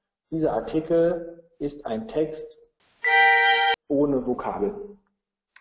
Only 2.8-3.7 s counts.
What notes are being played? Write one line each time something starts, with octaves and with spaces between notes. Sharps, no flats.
A#4 G5 B6